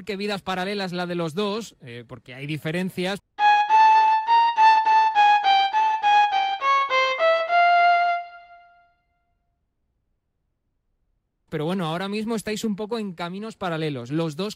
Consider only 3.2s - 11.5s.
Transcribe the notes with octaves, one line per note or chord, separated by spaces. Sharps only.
G#5
A5
A#5
A5
A5
G#5
G5
A5
G#5
G5
C#5
C5
E5
F5